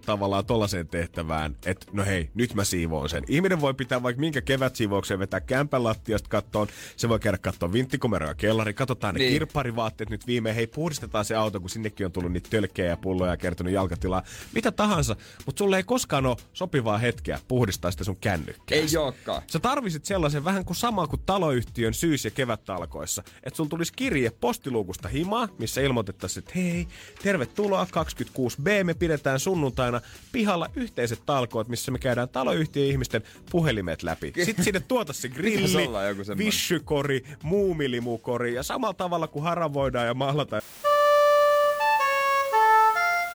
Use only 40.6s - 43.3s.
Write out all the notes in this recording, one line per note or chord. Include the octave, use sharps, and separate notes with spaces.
D5
A5
C#5
A4
F5